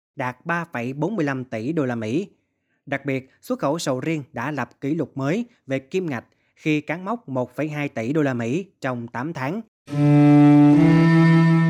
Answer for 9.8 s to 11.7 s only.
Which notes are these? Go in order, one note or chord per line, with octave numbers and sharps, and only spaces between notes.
D3
E3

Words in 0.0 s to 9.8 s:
đạt 3,45 tỷ đô la Mỹ. Đặc biệt, xuất khẩu sầu riêng đã lập kỷ lục mới về kim ngạch khi cán mốc 1,2 tỷ đô la Mỹ trong 8 tháng,